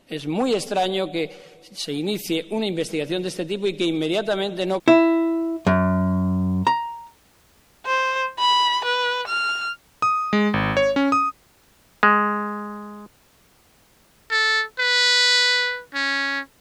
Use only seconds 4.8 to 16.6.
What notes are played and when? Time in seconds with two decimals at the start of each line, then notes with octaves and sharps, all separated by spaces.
4.88 E4
5.67 F#2
6.67 A#5
7.86 C5
8.39 B5
8.85 B4
9.28 F6
10.02 D#6
10.33 G#3
10.54 G#1
10.77 C#5
10.96 C#4
11.12 D#6
12.03 G#3
14.30 A4
14.79 B4
15.94 C#4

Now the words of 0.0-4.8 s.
Es muy extraño que se inicie una investigación de este tipo y que inmediatamente no